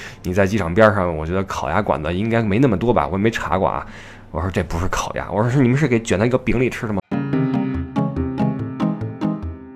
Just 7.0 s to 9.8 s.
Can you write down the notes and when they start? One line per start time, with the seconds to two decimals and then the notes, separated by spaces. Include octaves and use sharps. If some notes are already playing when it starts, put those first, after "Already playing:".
7.11 C#3 G3 A#3
7.33 C3 D#3
7.54 G3 A#3
7.74 E2
7.96 C#3 E3 G#3 C#4
8.16 E2 C3
8.38 C#3 E3 G#3 C#4
8.59 A2
8.80 E3 G#3 C4 D#4
9.01 A2
9.21 E3 G#3 C4 D#4
9.43 E2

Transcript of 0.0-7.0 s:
你在机场边上，我觉得烤鸭馆子应该没那么多吧，我也没查过啊。我说这不是烤鸭，我说是你们是给卷在一个饼里吃的吗？